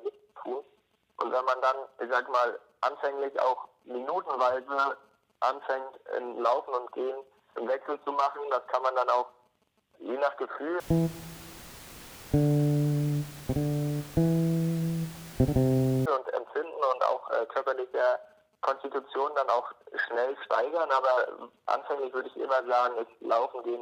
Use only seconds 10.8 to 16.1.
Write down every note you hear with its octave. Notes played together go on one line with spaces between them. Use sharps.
E3
D3
C3
D3
E3
C3
D3
C3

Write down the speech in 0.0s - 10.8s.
nichts tun. Und wenn man dann, ich sag mal, anfänglich auch minutenweise anfängt in Laufen und Gehen im Wechsel zu machen, das kann man dann auch je nach Gefühl